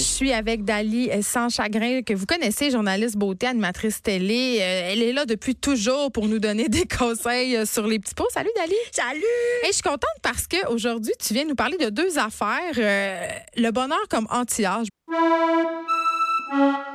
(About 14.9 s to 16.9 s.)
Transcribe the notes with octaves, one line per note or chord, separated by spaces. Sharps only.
E4
E6
C#4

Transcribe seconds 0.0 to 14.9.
Je suis avec Dali euh, Sans Chagrin, que vous connaissez, journaliste beauté, animatrice télé. Euh, elle est là depuis toujours pour nous donner des conseils euh, sur les petits pots. Salut Dali. Salut! Et je suis contente parce que aujourd'hui, tu viens nous parler de deux affaires. Euh, le bonheur comme anti-âge.